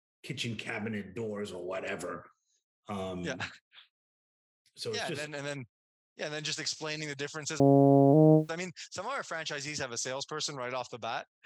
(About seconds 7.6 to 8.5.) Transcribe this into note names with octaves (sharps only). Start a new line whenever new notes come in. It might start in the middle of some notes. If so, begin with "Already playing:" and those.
Already playing: C#3
D#3